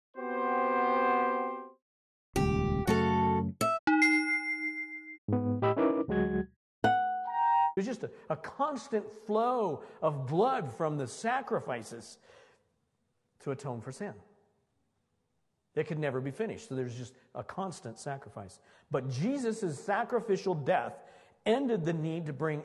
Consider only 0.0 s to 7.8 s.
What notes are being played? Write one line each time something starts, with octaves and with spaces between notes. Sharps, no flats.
B3 C4 F#4 G4 C5
D#1 C#2 G4
F#2 C#3 A3 F#4 A4 F5
E5
D#4
C7
G#2 B3
A2 G4 D#5 B5 E6
C#4 D#4 E4 A#4 B4 D6
D2 F#3 G#3 F#4 G#6
F#5
G5 A#5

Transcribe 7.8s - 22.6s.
was just a, a constant flow of blood from the sacrifices to atone for sin. It could never be finished. So there's just a constant sacrifice. But Jesus' sacrificial death ended the need to bring